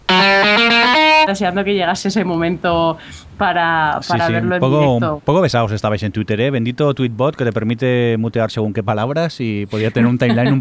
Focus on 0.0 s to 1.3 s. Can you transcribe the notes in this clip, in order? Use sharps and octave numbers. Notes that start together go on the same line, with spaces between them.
F#3
G3
G#3
A#3
A#3
B3
D#4